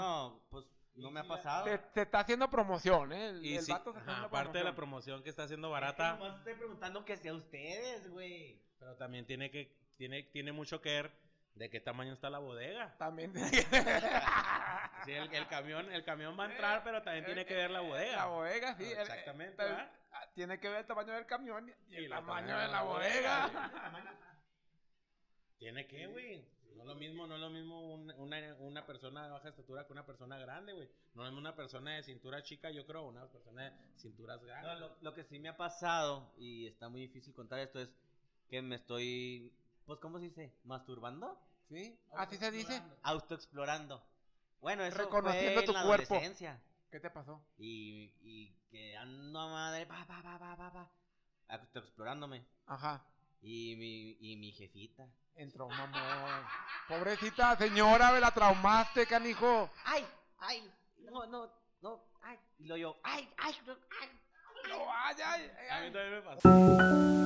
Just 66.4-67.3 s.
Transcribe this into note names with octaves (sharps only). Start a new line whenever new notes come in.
F#3 E6
F#3
F#6
D4